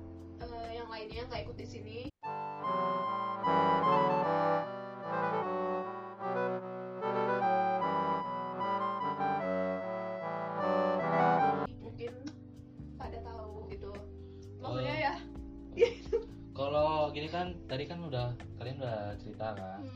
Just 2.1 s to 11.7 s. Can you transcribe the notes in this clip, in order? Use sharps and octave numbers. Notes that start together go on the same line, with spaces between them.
G2 D3 G3 A5
E2 C3 F#3 C6
A2 G3
F#2 E3 G3 B5
E2 D3 F#3 C6
A5
B5
A5
G2 E3 G3 D5
B2 G3
A2 E3 G3 D5
C5
B4
A4
G2 F#3 F#4
A2 G3
B2 F#3 G4
B4
B2 F#3
B2 G3 A4
A4
B4
A2 F#3 G5
F#2 E3 G3 B5
E2 B2 F#3
A2 G3 B5
C6
F#2 D3 G3 B5
G5
F#2 F#3 E5
A2 F#3
A2 E3 G3
G2 F#3 D5
E2 C3 E3 G3 E5
E5
F#5
F#2 D3 G3 G5